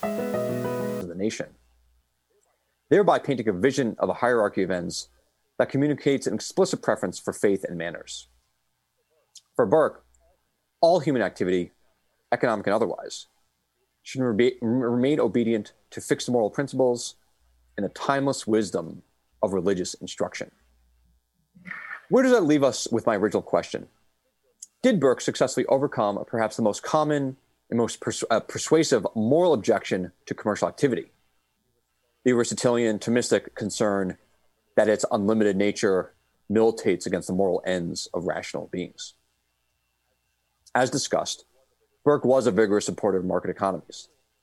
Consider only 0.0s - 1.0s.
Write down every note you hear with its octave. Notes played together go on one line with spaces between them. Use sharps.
G#3 E5
B3
B2 D#5
B2
B3 B4
G#3